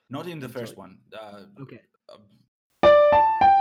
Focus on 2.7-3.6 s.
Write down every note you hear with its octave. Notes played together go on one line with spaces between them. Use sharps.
D5
A5
G5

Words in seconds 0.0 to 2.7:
Not in the first one. Uh, okay. Uh,